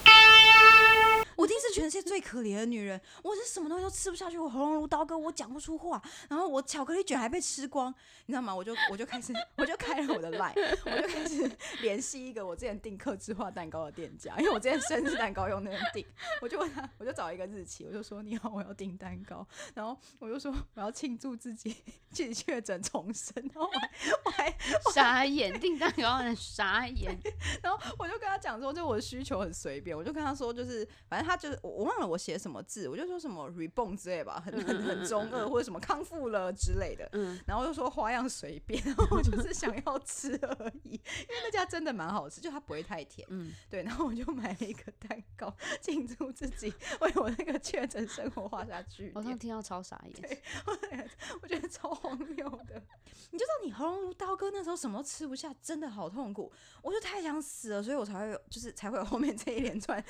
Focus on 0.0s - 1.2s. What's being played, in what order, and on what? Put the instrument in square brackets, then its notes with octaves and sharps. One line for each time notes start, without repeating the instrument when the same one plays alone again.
[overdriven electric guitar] A4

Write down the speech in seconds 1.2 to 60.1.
我一定是全世界最可怜的女人。我是什么东西都吃不下去，我喉咙如刀割，我讲不出话。然后我巧克力卷还被吃光，你知道吗？我就我就开始 我就开了我的 line，我就开始联系一个我之前订客制化蛋糕的店家，因为我之前生日蛋糕用那个订，我就问他，我就找一个日期，我就说你好，我要订蛋糕，然后我就说我要庆祝自己自己确诊重生，然后我还我还傻眼，订蛋糕很傻眼。然后我就跟他讲说，就我的需求很随便，我就跟他说，就是反正他就是我我忘了我写什么字，我就说什么 reborn 之类吧，很很很中二或者什么康复了之类的，嗯，然后就说花样随便，然后我就是想要吃而已，因为那家真的蛮好吃，就它不会太甜，嗯对，然后我就买了一个蛋糕，庆祝自己为我那个确诊生活画下句点。我刚听到超傻眼。我觉得超荒谬的。你就知道你喉咙如刀割，那时候什么都吃不下，真的好痛苦。我就太想死了，所以我才会有，就是才会有后面这一连串